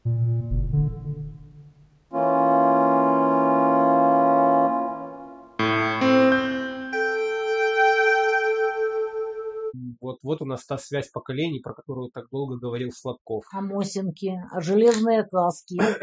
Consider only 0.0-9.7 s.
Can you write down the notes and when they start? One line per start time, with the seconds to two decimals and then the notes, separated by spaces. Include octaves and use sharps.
0.05 A#2
0.50 F#1
0.73 D3
2.13 E3 A#3 C#4 F4
5.59 A2
6.01 C4
6.32 G6
6.93 A4 G5